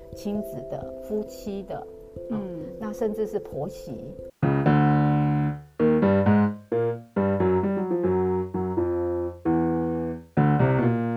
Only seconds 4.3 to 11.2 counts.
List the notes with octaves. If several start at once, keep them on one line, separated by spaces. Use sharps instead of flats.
C#2 C#3
D2 D3
D#2 D#3
G2 G3
G#2 G#3
A#2 A#3
G2 G3
F#2 F#3
G3
F#3
F3
F#2 F#3
F#2 F#3
F2 F3
E2 E3
D2 D3
C2 C3
B2
A#2